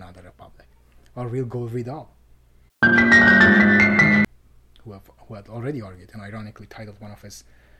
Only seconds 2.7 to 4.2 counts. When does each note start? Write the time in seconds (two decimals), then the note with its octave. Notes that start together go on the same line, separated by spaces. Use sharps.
2.82 A#2 F3 G6
2.98 B6
3.12 A#6
3.21 F#6
3.27 G6
3.41 G#2 F3 A6
3.60 B6
3.80 C7
3.99 G#2 D#3 B6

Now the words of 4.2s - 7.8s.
who have who had already argued and ironically titled one of his